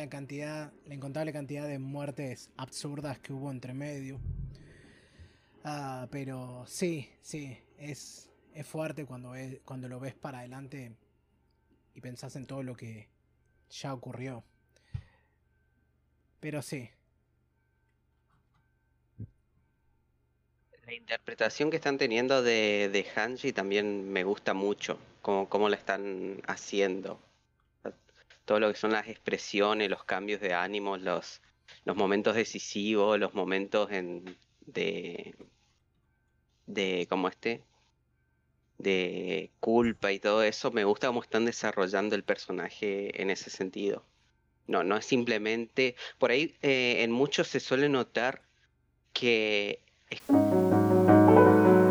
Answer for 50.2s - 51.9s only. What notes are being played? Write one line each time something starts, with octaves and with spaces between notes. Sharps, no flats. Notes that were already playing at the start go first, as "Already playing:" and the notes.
C#4
G#2 D#4
F#3
G#2
F#3
G#2 D#4
F#3 A4
B4
G#2
F#3